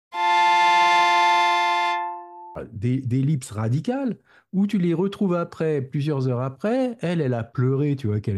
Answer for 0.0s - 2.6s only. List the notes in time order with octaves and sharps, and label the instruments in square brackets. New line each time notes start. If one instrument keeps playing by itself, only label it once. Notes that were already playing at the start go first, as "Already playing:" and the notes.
[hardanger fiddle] F4 A5